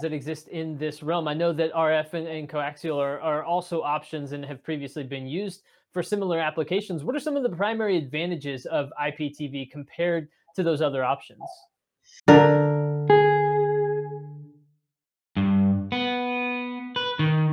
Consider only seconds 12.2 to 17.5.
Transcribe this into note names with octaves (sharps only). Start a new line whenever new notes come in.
D3 A#4
G#4
G2
B3
B4
D#3